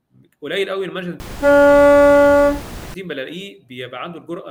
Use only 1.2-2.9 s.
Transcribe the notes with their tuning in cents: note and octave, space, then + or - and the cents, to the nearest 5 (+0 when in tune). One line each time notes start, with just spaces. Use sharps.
D4 -45